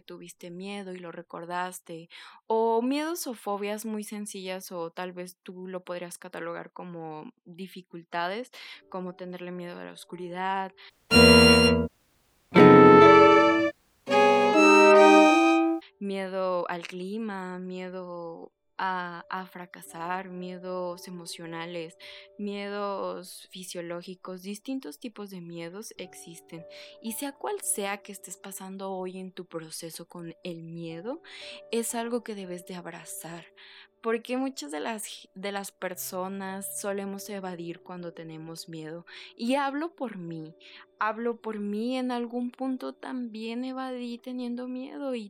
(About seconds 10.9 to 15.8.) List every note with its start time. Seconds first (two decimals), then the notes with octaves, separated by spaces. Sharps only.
11.11 E2 A#3 B4 F6
12.56 F#2 C#3 F3 B3 C4 D#4 G#4 A4
13.02 E4 D5
14.08 C3 G3 B3 G#4 C#5
14.55 G#3 D#4 G4 E6
14.97 G5 D#6
15.31 E4